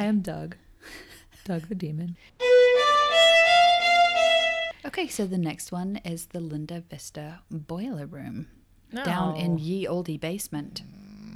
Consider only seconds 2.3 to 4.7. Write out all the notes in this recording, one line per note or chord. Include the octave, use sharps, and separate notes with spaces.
B4
D5
E5
F5
F5
E5